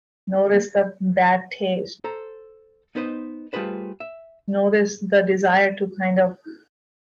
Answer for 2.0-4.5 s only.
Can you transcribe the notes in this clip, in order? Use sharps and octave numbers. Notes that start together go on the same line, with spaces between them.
A4 C5 A#5
B3 D#4 B4 C5 D#5
G3 A3 F4 G#4 B4 C5
E5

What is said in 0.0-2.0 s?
Notice the bad taste.